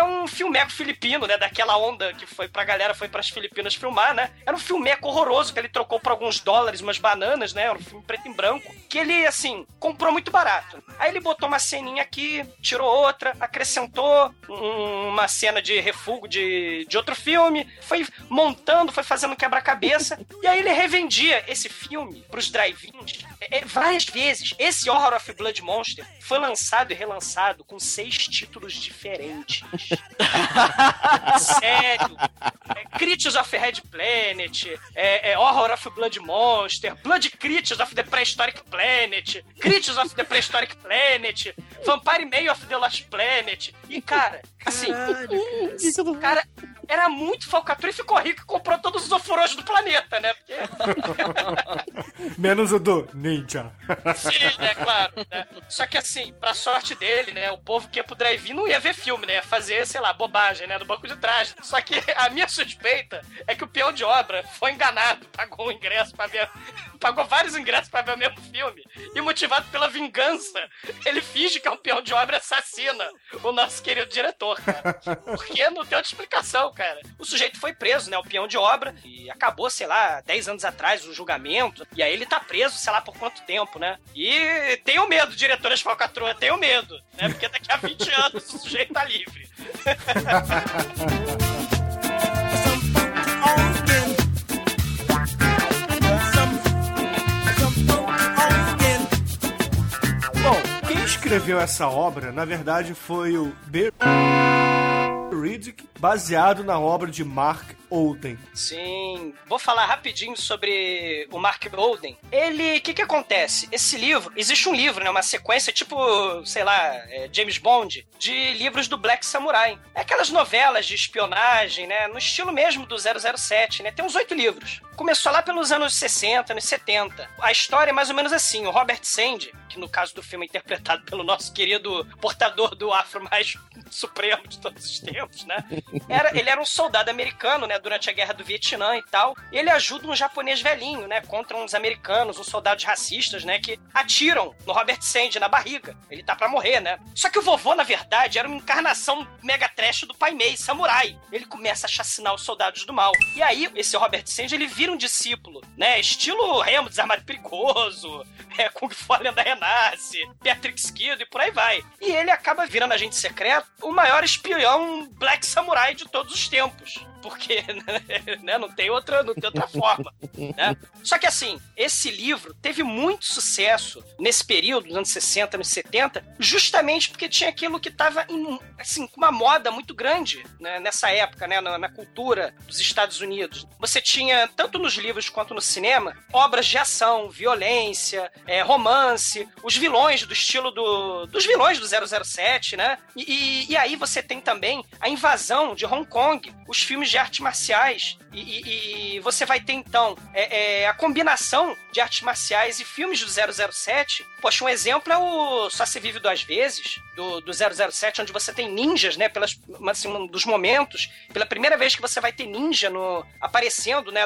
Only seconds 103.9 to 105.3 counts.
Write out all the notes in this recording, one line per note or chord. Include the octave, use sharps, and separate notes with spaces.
C#3 B3 F4 F#6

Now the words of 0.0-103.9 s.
um filmeco filipino, né? Daquela onda que foi pra galera, foi pras Filipinas filmar, né? Era um filmeco horroroso que ele trocou por alguns dólares, umas bananas, né? Um filme preto e branco, que ele, assim, comprou muito barato. Aí ele botou uma ceninha aqui, tirou outra, acrescentou um- uma cena de refúgio de, de outro filme, foi montando, foi fazendo quebra-cabeça, e aí ele revendia esse filme pros drive-ins é, é, várias vezes. Esse Horror of Blood Monster foi lançado e relançado com seis títulos diferentes. Sério. É, Creatures of Red Planet, é, é Horror of Blood Monster, Blood Creatures of the Prehistoric Planet, Creatures of the Prehistoric Planet, Vampire May of the Lost Planet. E, cara, assim, cara, era muito falcatrua e ficou rico e comprou todos os ofurôs do planeta, né? Porque... Menos o do Ninja. Sim, né, claro. Né? Só que assim, pra sorte dele, né, o povo que ia pro drive-in não ia ver filme, né? Ia fazer, sei lá, bobagem, né, no banco de trás. Só que a minha suspeita é que o peão de obra foi enganado, pagou o ingresso pra ver... Pagou vários ingressos pra ver o mesmo filme. E motivado pela vingança, ele finge que é um peão de obra assassina o nosso querido diretor, cara. Porque não tem outra explicação, cara. O sujeito foi preso, né, o peão de obra, e acabou, sei lá, 10 anos atrás o julgamento. E aí ele tá preso, sei lá por quanto tempo, né? E tenho medo, diretora de falcatrua, tenho medo, né? Porque daqui a 20 anos o sujeito tá livre. escreveu essa obra, na verdade, foi o B.